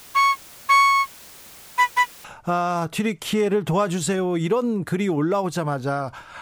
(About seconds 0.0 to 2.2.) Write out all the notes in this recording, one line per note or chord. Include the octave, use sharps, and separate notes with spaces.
C#6
C#6
B5
B5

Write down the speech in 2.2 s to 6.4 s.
아, 튀르키예를 도와주세요. 이런 글이 올라오자마자